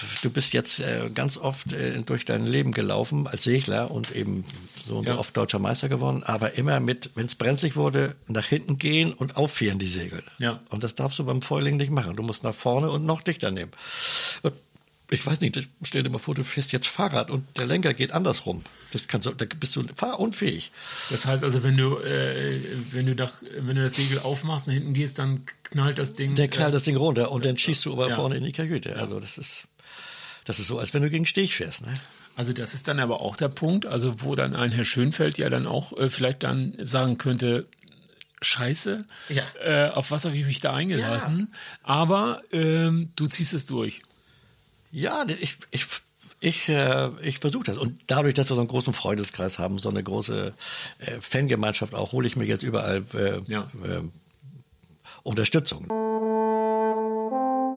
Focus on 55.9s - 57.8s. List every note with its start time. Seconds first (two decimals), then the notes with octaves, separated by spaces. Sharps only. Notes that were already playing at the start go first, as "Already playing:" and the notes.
Already playing: A3
56.20 A3
56.94 A3
57.31 C4